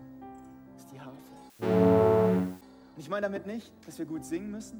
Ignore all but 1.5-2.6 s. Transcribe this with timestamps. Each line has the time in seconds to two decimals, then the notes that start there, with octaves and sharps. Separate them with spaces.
1.61 F#2 A2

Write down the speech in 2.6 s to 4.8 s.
Und ich meine damit nicht, dass wir gut singen müssen.